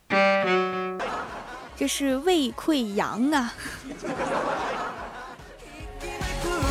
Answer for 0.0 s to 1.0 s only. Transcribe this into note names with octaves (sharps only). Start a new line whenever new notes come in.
G3
F#3